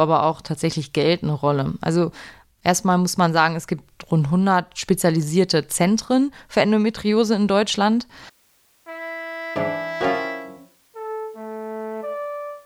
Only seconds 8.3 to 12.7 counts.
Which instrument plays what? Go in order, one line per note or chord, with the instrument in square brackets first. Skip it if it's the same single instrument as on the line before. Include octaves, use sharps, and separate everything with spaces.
[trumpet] E4
[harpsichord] G#2 [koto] E3 D4 [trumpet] E4
[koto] F3 C#4 F4 [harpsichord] F#4 F5 [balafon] A#4 C#5 G5
[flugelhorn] A4
A3
D5